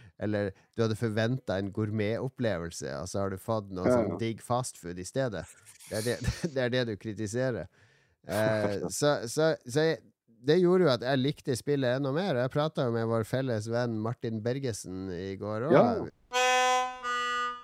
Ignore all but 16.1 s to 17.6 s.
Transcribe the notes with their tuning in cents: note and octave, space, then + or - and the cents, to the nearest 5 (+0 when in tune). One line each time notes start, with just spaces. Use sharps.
B3 +45
B3 -20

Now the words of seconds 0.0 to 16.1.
Eller du hadde forventa en gourmetopplevelse, og så har du fått noe Ja, sånn digg fastfood i stedet. Det er det, det, er det du kritiserer. Eh, så så, så jeg, det gjorde jo at jeg likte spillet enda mer. Jeg prata med vår felles venn Martin Bergesen i går òg, Ja.